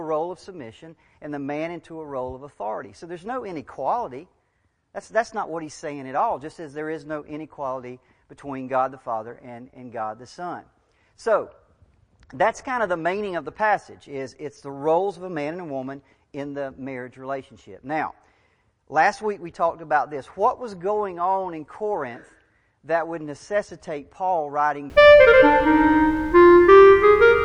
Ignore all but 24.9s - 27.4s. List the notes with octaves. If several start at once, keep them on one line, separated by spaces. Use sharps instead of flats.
D5
C5
A#4
C5
D4
D#4
F4
G4
G#4
A#4